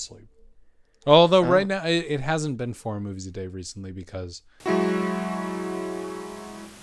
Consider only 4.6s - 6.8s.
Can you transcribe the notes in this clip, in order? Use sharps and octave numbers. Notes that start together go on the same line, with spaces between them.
F#3 G#3 E4 F#4